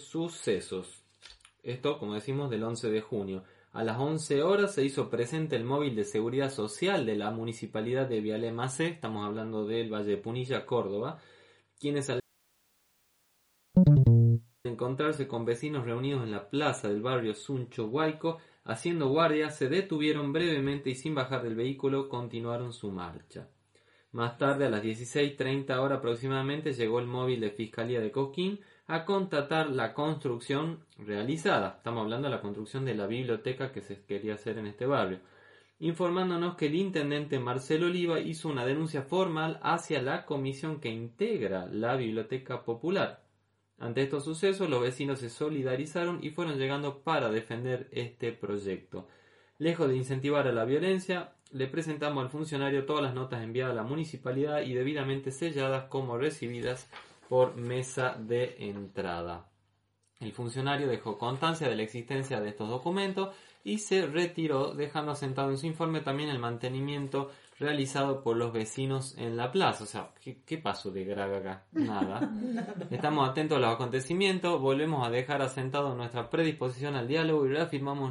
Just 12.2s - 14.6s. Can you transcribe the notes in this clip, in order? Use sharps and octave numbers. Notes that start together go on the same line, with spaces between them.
F#3
D3
C3
A#2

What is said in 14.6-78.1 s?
encontrarse con vecinos reunidos en la plaza del barrio Suncho Huayco, haciendo guardia, se detuvieron brevemente y sin bajar del vehículo continuaron su marcha. Más tarde, a las 16.30 horas aproximadamente, llegó el móvil de Fiscalía de Cosquín a constatar la construcción realizada. Estamos hablando de la construcción de la biblioteca que se quería hacer en este barrio. Informándonos que el intendente Marcelo Oliva hizo una denuncia formal hacia la comisión que integra la Biblioteca Popular. Ante estos sucesos, los vecinos se solidarizaron y fueron llegando para defender este proyecto. Lejos de incentivar a la violencia, le presentamos al funcionario todas las notas enviadas a la municipalidad y debidamente selladas como recibidas por mesa de entrada. El funcionario dejó constancia de la existencia de estos documentos y se retiró, dejando asentado en su informe también el mantenimiento realizado por los vecinos en la plaza. O sea, ¿qué, qué pasó de grave acá? Nada. Estamos atentos a los acontecimientos, volvemos a dejar asentado nuestra predisposición al diálogo y reafirmamos